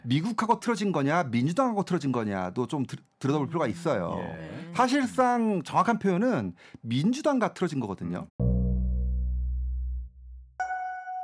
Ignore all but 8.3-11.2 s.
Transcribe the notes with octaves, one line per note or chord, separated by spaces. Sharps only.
B1
F#5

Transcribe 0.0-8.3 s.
미국하고 틀어진 거냐 민주당하고 틀어진 거냐도 좀 들, 들여다볼 필요가 있어요. 예. 사실상 정확한 표현은 민주당과 틀어진 거거든요.